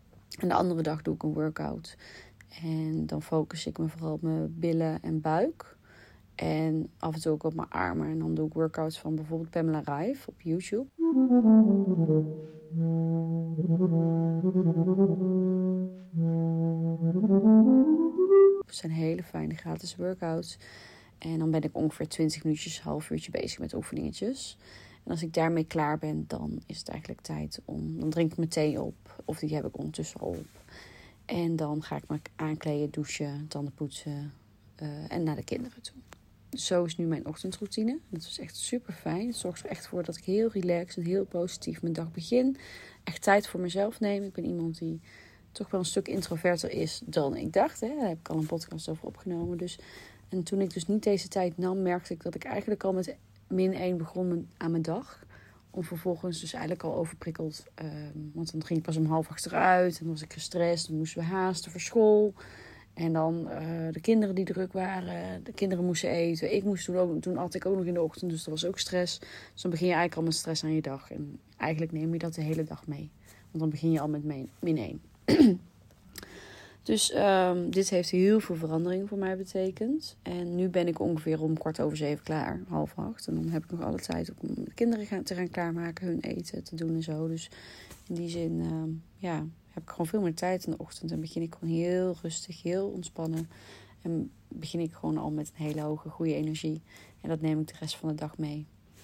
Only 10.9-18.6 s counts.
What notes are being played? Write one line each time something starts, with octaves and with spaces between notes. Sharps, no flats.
E4
C4
B3
A3
G3
F#3
E3
D#3
E3
D#3
F#3
E3
F#3
E3
F#3
F#3
E3
E3
F#3
G3
E3
F#3
E3
E3
F#3
A3
G3
A3
C4
D#4
E4
F#4
G4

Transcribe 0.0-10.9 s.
En de andere dag doe ik een workout. En dan focus ik me vooral op mijn billen en buik. En af en toe ook op mijn armen. En dan doe ik workouts van bijvoorbeeld Pamela Rive op YouTube.